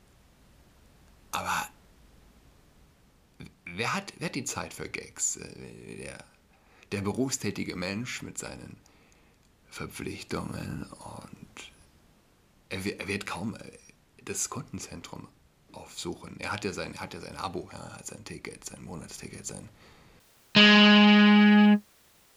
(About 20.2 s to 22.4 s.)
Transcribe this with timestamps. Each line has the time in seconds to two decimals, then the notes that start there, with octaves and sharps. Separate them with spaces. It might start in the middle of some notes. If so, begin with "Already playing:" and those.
20.56 G#3